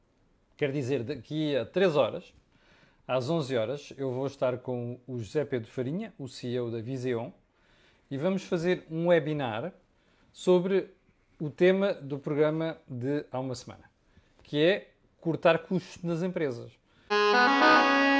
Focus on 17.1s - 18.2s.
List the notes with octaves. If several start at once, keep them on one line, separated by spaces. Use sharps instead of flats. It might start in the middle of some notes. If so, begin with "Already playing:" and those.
Already playing: G#3
B3
C#4
B3 D#4
C#4